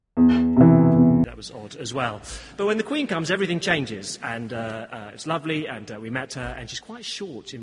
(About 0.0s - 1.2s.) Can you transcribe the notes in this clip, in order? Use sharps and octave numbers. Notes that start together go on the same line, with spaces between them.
E2
C3 E3
E2